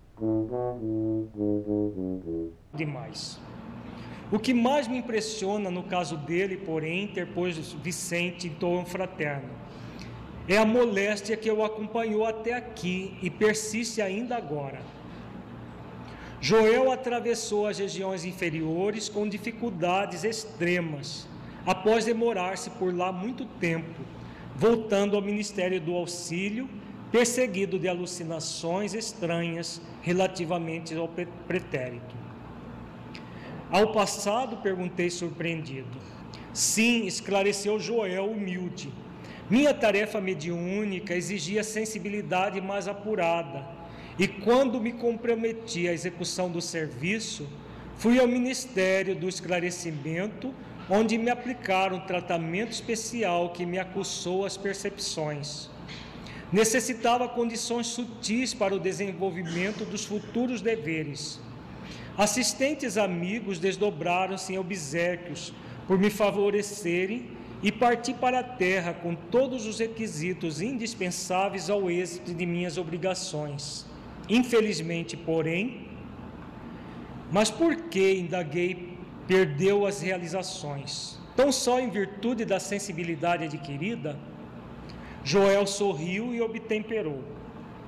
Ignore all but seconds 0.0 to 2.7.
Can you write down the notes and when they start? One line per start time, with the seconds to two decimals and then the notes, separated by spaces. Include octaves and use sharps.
0.20 A2
0.50 B2
0.79 A2
1.36 G#2
1.66 G#2
1.95 F#2
2.23 E2